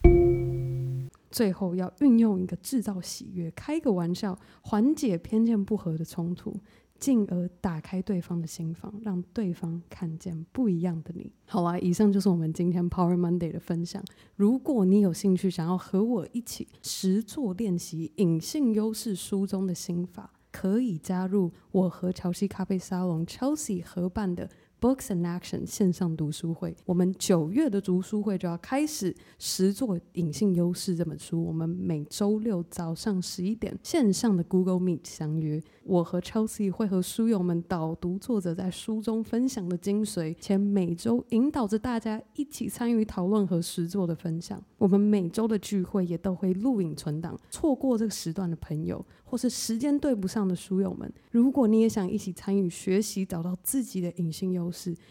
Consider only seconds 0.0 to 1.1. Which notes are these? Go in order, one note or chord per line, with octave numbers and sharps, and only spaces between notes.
C3 F4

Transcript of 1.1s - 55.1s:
最后要运用一个制造喜悦、开个玩笑、缓解偏见不合的冲突，进而打开对方的心房，让对方看见不一样的你。好啊，以上就是我们今天 Power Monday 的分享。如果你有兴趣想要和我一起实作练习隐性优势书中的心法，可以加入我和乔西咖啡沙龙 Chelsea 合办的。Books and Action 线上读书会，我们九月的读书会就要开始实作《隐性优势》这本书。我们每周六早上十一点线上的 Google Meet 相约，我和 Chelsea 会和书友们导读作者在书中分享的精髓，且每周引导着大家一起参与讨论和实作的分享。我们每周的聚会也都会录影存档，错过这个时段的朋友，或是时间对不上的书友们，如果你也想一起参与学习，找到自己的隐性优是，